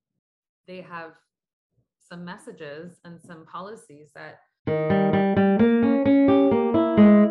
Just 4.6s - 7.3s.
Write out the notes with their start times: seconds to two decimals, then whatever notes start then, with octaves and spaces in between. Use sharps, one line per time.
4.67 D#3
4.90 G3
5.13 G3
5.36 G3
5.59 A#3
5.83 C#4
6.05 C#4
6.28 G4
6.51 A#3
6.74 E4
6.97 G#3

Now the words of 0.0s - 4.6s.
they have some messages and some policies that